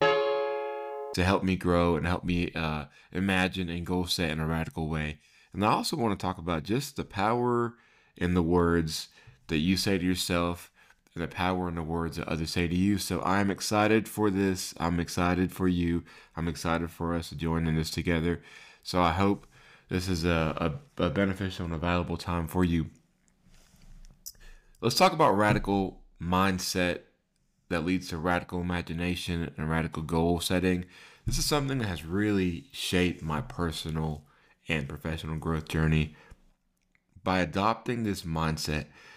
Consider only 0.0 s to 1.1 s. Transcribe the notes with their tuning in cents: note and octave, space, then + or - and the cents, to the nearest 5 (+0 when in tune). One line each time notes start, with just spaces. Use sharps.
F4 +0 G#4 +35 C#5 +5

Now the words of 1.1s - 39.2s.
to help me grow and help me uh, imagine and goal set in a radical way. And I also want to talk about just the power in the words that you say to yourself and the power in the words that others say to you. So I'm excited for this. I'm excited for you. I'm excited for us to join in this together. So I hope this is a, a, a beneficial and a valuable time for you. Let's talk about radical mindset that leads to radical imagination and radical goal setting. This is something that has really shaped my personal and professional growth journey. By adopting this mindset,